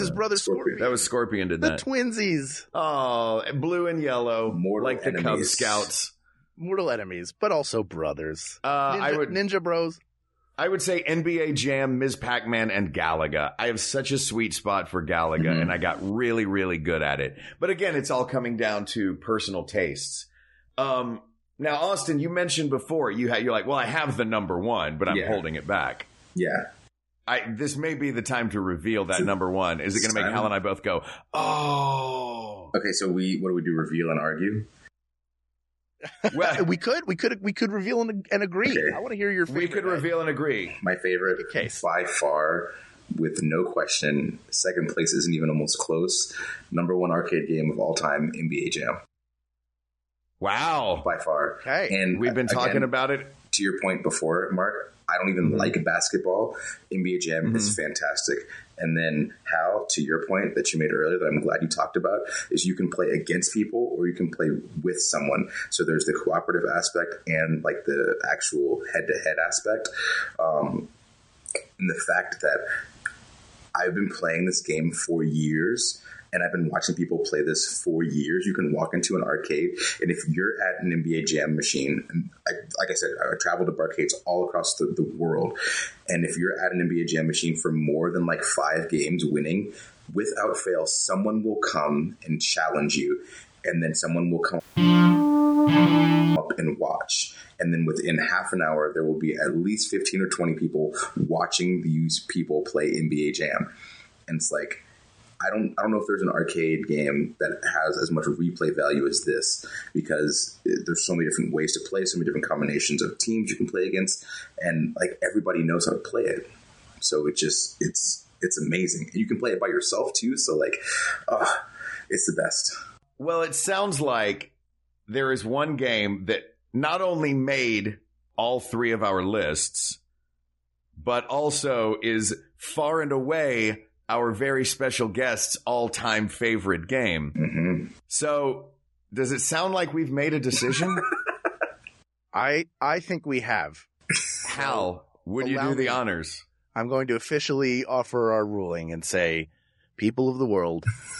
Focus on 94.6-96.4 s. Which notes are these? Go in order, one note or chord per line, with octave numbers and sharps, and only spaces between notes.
F3 D4
E3
F3
E3